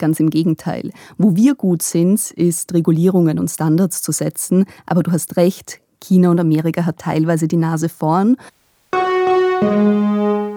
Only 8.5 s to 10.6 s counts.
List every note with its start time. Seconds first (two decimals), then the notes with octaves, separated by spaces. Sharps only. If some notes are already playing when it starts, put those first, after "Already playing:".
8.93 F#4
9.27 F#4
9.62 G#3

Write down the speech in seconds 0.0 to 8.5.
Ganz im Gegenteil. Wo wir gut sind, ist Regulierungen und Standards zu setzen. Aber du hast recht, China und Amerika hat teilweise die Nase vorn.